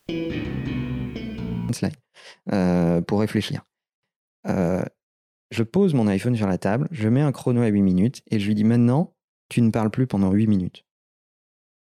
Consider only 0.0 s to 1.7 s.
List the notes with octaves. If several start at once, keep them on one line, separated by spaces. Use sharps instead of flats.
E3
D2 A2 D3
C2
C2 B2 D3
A3
A#1